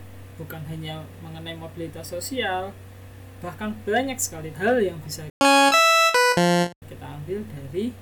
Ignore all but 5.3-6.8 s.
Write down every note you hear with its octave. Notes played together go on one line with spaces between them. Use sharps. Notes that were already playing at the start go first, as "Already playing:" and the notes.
C#4 G#5
E5 E6
B4
F3